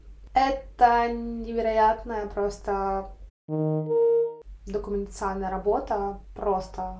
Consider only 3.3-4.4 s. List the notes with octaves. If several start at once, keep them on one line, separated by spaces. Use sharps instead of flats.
D#3
A#4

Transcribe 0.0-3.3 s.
Это невероятная просто